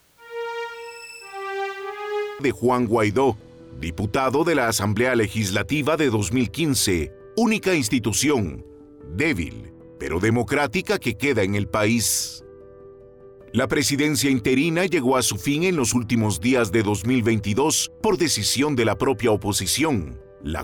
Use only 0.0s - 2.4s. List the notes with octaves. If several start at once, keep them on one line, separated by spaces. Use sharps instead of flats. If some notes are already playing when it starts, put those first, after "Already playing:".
A#4
E7
G4
G#4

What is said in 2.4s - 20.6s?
de Juan Guaidó, diputado de la Asamblea Legislativa de 2015, única institución, débil, pero democrática que queda en el país. La presidencia interina llegó a su fin en los últimos días de 2022 por decisión de la propia oposición, la